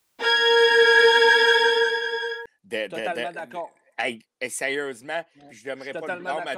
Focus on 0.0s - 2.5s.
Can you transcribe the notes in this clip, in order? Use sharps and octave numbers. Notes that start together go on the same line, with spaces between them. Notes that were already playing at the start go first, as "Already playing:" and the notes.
A#4 G#6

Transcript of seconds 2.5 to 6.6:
De, Totalement d'accord. Hey, sérieusement, puis je n'aimerais pas le blâme à.